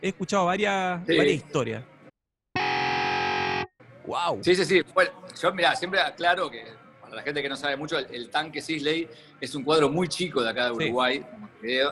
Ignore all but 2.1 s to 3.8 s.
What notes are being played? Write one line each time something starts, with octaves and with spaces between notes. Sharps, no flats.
F#4 G#4